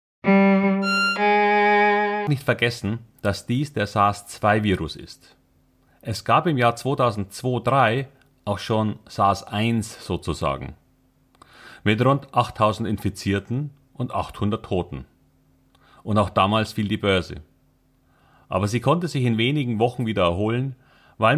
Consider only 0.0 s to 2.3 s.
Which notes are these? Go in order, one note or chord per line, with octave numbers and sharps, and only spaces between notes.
G3
F6
G#3